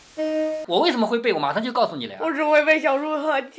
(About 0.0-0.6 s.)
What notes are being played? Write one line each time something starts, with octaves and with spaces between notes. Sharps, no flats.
D#4